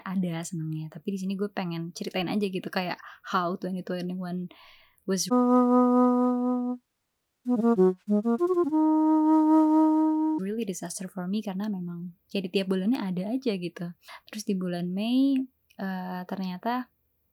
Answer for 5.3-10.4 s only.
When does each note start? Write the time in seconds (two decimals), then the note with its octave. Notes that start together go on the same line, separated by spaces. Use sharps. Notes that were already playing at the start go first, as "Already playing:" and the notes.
Already playing: B3
7.46 B3
7.57 G#3
7.62 A#3
7.77 F#3
8.08 G#3
8.24 A#3
8.39 F4
8.48 F#4
8.55 F4
8.65 C#4
8.71 D#4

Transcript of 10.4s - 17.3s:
really disaster for me karena memang jadi tiap bulannya ada aja gitu. Terus di bulan Mei uh, ternyata